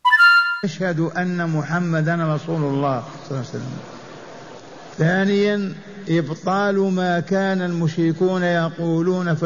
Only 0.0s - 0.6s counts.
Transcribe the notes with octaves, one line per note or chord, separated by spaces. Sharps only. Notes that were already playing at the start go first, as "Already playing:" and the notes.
B5
A6
F6